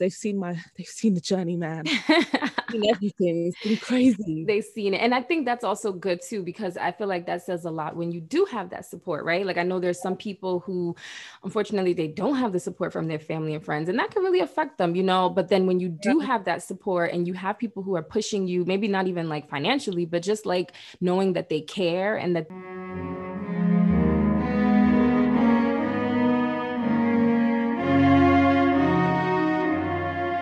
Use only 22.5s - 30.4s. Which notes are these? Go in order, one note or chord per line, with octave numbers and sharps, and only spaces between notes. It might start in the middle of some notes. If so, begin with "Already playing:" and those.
Already playing: F#3
F2 C#3
F3 G#3
D#2 D#3
G#3 B3
D#2 D#3
A#3 C#4
G#2 D#3 B3 D#4
G#2 D#3 A#3 C#4
F#2 C#3 C#4 F4
F2 C#3 D#4 F#4
F#2 D#3 C#4 F4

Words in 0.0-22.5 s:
They've seen my they've seen the journey, man. seen everything. It's been crazy. They've seen it. And I think that's also good too, because I feel like that says a lot when you do have that support, right? Like I know there's some people who unfortunately they don't have the support from their family and friends, and that can really affect them, you know. But then when you do have that support and you have people who are pushing you, maybe not even like financially, but just like knowing that they care and that